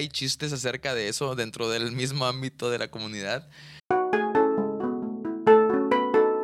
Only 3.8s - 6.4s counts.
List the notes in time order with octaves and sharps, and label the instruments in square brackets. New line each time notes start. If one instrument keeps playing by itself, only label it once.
[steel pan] D#4 F#4 F#5
A3 G#4 G#5
C#4 E4 A4 A5
G#3
B3 F#4
A3
E4
A3 A4 A5
C#4 F#4
B3 B4 B5
D#4 F#4 A4 A5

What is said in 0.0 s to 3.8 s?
Hay chistes acerca de eso dentro del mismo ámbito de la comunidad.